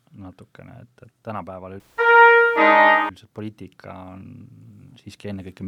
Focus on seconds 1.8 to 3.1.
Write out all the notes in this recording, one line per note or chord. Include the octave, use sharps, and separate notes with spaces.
A#4
G#3 D4 D#4